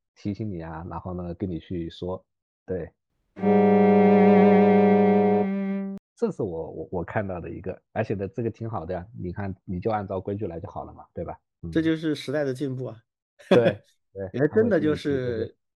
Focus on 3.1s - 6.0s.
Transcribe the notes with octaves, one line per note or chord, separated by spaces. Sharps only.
G#2 G3